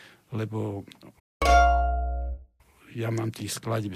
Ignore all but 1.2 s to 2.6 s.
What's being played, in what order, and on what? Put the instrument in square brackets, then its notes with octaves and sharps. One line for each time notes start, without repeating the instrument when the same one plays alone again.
[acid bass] B1 [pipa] C#5 F5